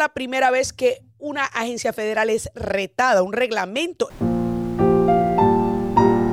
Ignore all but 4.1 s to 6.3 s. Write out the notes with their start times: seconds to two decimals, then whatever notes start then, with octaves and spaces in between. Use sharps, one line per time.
4.20 A#2 F3
4.79 A#2 F3 G4
5.08 F5
5.38 A#2 G3 A5
5.96 A#2 G3 A#5